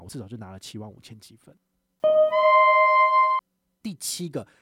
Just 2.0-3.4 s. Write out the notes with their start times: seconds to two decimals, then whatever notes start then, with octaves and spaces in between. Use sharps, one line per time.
2.04 D#5
2.33 C6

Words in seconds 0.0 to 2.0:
我至少就拿了七万五千积分。